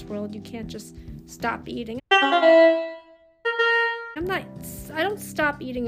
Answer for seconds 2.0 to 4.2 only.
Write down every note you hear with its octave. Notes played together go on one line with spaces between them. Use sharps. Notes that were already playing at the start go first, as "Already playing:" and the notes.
G4
C#4
F4
E4
A#4
A#4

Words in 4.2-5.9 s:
I'm not, I don't stop eating